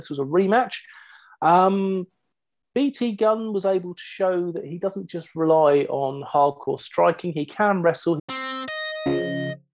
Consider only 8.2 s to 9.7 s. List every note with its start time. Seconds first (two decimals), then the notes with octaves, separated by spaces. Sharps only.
8.29 C4
8.68 D#5
9.06 C#3 F3